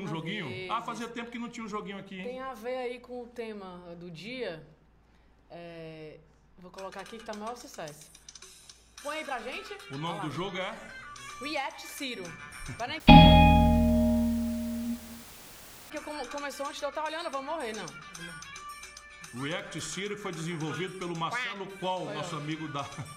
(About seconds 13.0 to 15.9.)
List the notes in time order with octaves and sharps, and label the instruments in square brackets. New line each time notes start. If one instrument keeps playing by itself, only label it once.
[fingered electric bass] D#1 E3 C#4 [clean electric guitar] A#3 D#5 G#5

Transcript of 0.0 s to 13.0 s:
Um joguinho? Vez. Ah, fazia tempo que não tinha um joguinho aqui. Hein? Tem a ver aí com o tema do dia. É... Vou colocar aqui que tá o maior sucesso. Põe aí pra gente. O nome do jogo é? React Ciro. Peraí